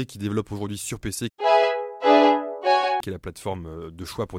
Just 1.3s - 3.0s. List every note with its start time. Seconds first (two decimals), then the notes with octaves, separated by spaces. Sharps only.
1.41 G#4 B4 E5 G#5
2.02 D4 G#4 B4 E5
2.64 F#4 C#5 G#5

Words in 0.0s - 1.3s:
qui développent aujourd'hui sur PC,